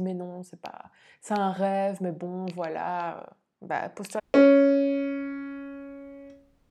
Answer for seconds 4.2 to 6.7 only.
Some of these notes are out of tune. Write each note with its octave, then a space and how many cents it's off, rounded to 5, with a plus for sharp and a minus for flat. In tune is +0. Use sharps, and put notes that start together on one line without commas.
C#4 +5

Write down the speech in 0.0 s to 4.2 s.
mais non, c'est pas, c'est un rêve, mais bon, voilà. Bah, pose-toi